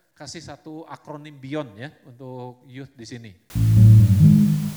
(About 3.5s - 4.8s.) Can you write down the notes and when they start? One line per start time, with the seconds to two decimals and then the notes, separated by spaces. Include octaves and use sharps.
3.55 A1
3.76 A2 F#3
3.98 G2
4.20 D#3 G#3